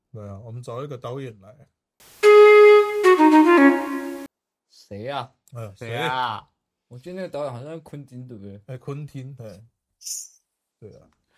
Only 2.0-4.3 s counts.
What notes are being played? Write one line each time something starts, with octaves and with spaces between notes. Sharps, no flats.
G#4
F#4
D#4
D#4
F4
C#4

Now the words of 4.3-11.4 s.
谁啊？嗯，谁？啊？我记得那个导演好像是昆汀，对不对？哎，昆汀，对，对啊。